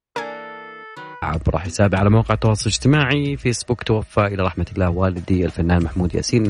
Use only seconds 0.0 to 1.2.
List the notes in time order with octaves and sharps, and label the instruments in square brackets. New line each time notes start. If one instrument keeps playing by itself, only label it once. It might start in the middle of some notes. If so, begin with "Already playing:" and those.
[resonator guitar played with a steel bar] E3 A#3 D4 [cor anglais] A4 [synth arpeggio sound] A#4 G#5
[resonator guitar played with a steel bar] D#3 F#3 [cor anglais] B4